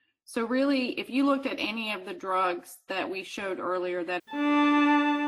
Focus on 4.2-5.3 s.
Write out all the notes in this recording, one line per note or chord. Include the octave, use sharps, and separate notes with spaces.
D4 A5